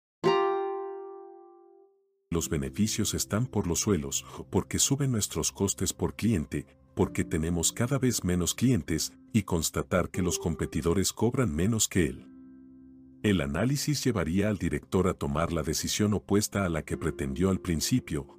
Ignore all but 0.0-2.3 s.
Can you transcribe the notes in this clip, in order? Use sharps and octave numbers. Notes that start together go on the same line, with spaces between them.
F4 G4 A#5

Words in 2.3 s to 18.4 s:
los beneficios están por los suelos, porque suben nuestros costes por cliente, porque tenemos cada vez menos clientes y constatar que los competidores cobran menos que él. El análisis llevaría al director a tomar la decisión opuesta a la que pretendió al principio,